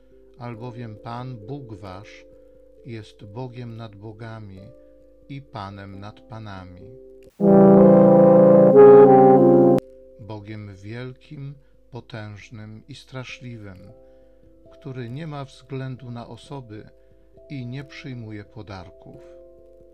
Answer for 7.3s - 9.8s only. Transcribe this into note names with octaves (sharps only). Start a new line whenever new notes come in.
C#3 E3 G3
C5
C5
C#3 G3 C4 G#4
G4
F4